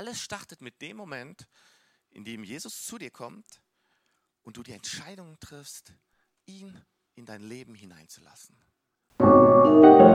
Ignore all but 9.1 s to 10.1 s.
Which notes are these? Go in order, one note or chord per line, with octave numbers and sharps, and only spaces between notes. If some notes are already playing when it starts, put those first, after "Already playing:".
G#1 B2 C#5 C#6 D6
D#4 A#4 E5
G4 D#5 F#5 G5
F3 A3 C#5